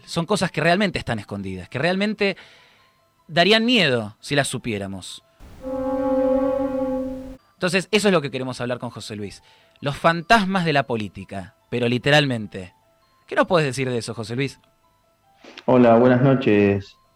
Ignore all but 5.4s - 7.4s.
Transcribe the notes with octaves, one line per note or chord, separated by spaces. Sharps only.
C4 C#4